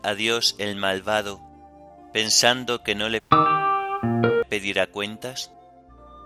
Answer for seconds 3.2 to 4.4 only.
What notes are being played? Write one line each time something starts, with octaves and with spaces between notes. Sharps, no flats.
D#3 D6 E6
G4
A#2
A#4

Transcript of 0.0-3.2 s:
a Dios el malvado, pensando que no le